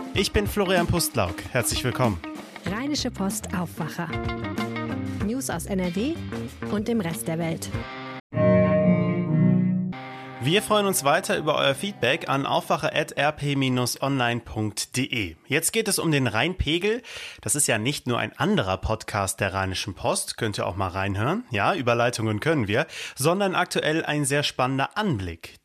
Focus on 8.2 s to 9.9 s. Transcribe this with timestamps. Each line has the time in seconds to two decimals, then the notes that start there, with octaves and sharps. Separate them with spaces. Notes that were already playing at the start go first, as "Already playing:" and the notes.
8.33 F#2 A#2 D#3
8.80 A#2 D3 F3
9.26 B2 D#3 F#3